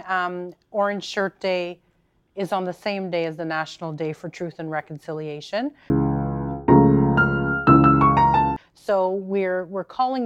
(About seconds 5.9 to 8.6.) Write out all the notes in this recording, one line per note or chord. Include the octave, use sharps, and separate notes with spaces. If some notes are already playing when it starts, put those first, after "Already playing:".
Already playing: C#2 C#3 E3
C#2 C#3 F3 A3 A#5
F6
C#2 C#3 E3 E6
E6
C#6
A#5
A5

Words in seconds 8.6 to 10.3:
So we're we're calling